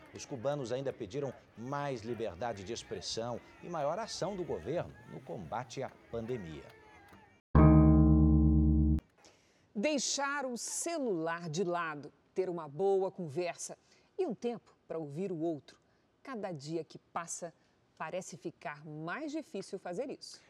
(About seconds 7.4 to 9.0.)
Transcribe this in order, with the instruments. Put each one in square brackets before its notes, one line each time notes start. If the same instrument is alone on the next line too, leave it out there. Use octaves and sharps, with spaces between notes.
[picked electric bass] D2 D#3